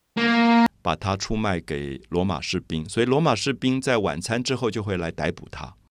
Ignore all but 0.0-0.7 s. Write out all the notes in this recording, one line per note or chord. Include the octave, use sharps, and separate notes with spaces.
A#3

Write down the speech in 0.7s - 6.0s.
把他出卖给罗马士兵，所以罗马士兵在晚餐之后就会来逮捕他。